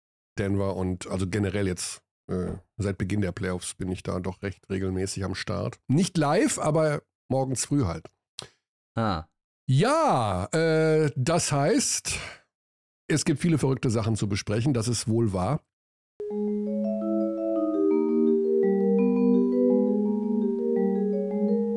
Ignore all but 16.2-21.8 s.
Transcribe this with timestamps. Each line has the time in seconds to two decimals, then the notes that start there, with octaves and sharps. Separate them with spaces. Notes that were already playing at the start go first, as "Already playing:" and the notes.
Already playing: G#4
16.30 G#3
16.48 G#3
16.67 C#5
16.84 E5
17.01 E4
17.21 C#5
17.38 E5
17.56 D#4
17.74 G4
17.91 A#3
18.09 A#3
18.27 G4
18.44 A#4
18.63 G3
18.80 A#4
18.99 B3
19.16 B3
19.34 G4
19.52 B4
19.70 G#3
19.87 G#4
20.06 A#3
20.23 A#3
20.42 G4
20.59 A#4
20.76 G3
20.95 G#4
21.13 C#5
21.31 G#3
21.48 A#4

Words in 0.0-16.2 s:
Denver und also generell jetzt äh, seit Beginn der Playoffs bin ich da doch recht regelmäßig am Start. Nicht live, aber morgens früh halt. Ah. Ja, äh, das heißt, es gibt viele verrückte Sachen zu besprechen, das ist wohl wahr.